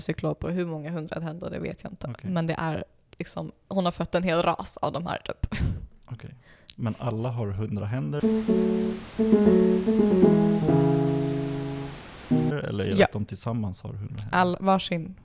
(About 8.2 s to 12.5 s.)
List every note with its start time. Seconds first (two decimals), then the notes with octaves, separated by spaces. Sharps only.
8.23 A3
8.48 F#3 A3
9.19 A3
9.32 G#3
9.45 F#3 A3
9.86 A3
9.99 G#3
10.10 F#3
10.22 E3 G#3
10.61 D#3
10.68 C#3 E3
12.31 B2 D#3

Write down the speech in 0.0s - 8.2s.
cykloper och hur många hundrahänder det vet jag inte. Okej. Men det är liksom, hon har fött en hel ras av de här typ. Okej. Men alla har hundra händer